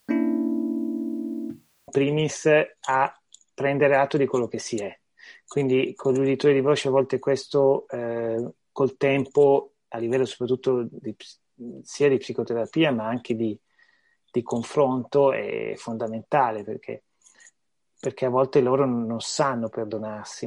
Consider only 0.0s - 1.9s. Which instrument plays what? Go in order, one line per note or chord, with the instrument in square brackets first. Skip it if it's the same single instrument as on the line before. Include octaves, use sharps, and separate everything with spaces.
[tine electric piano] A#3 C#4 D4 E4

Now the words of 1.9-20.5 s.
primis a prendere atto di quello che si è. Quindi con l'uditore di voce a volte questo eh, col tempo, a livello soprattutto di sia di psicoterapia ma anche di, di confronto è fondamentale perché, perché, a volte loro non sanno perdonarsi,